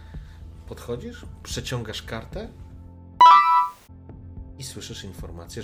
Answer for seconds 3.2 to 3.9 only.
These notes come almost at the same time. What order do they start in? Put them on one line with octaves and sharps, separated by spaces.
B5 E6 D6